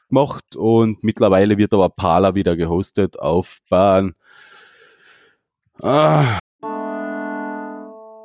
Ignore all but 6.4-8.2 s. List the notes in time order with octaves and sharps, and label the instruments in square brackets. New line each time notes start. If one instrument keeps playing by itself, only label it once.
[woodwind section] G#3 B3 D4 [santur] A3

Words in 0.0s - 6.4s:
gemacht und mittlerweile wird aber Pala wieder gehostet auf bei, ah,